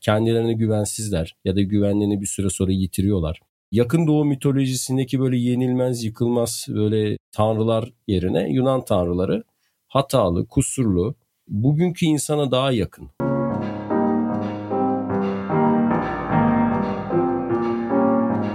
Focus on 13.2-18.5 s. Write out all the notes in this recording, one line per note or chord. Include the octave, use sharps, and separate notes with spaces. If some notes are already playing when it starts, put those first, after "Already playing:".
Already playing: C#2 C#3 F3 A#3 C#4
G#2
G3 A#3 D#4
G#2
G3 C4
G2
D#3 G3 A#3
A#1
G#2 D#3 A#3
G2
F3 C4
A#2
G3 A#3 C#4
G#2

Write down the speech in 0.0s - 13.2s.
Kendilerine güvensizler ya da güvenlerini bir süre sonra yitiriyorlar. Yakın Doğu mitolojisindeki böyle yenilmez, yıkılmaz böyle tanrılar yerine Yunan tanrıları hatalı, kusurlu, bugünkü insana daha yakın.